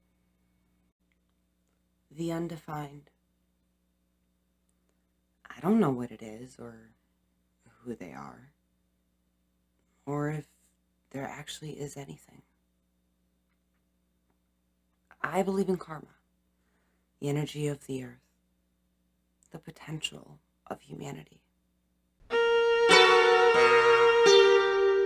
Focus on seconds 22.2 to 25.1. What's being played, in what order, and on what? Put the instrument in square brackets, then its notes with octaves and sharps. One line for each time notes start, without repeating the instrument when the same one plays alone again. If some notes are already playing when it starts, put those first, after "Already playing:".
[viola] A#4
[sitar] F#4 A4 B4
B2
G4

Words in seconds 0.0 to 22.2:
The undefined. I don't know what it is or who they are, or if there actually is anything. I believe in karma, the energy of the earth, the potential of humanity,